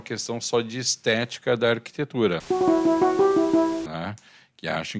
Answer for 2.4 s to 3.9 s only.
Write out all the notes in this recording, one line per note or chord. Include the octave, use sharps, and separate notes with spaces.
F#4
F#4
E4
E4
F#4
G4
E4
E4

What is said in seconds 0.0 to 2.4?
questão só de estética da arquitetura,